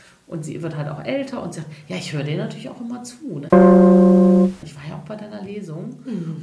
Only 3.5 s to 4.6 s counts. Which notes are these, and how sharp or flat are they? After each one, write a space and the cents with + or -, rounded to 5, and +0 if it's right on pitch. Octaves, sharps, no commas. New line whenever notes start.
F#3 +40 F4 +15 C5 +10